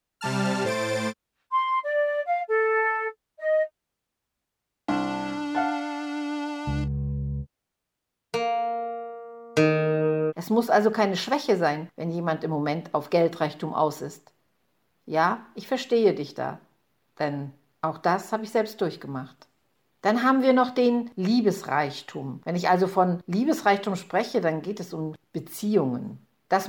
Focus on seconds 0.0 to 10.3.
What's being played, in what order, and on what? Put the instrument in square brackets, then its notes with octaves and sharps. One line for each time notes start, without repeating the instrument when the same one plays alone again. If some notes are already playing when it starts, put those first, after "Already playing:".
[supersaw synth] C3 G3 A5 F6
A2 C5 A6 D7
[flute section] C6
D5
F5
A4
D#5
[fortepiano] C2 [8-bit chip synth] D4
[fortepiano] F5 F#5 A5
[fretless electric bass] C#2
[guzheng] A#3
D#3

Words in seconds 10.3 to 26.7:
Es muss also keine Schwäche sein, wenn jemand im Moment auf Geldreichtum aus ist. Ja, ich verstehe dich da, denn auch das habe ich selbst durchgemacht. Dann haben wir noch den Liebesreichtum. Wenn ich also von Liebesreichtum spreche, dann geht es um Beziehungen. Das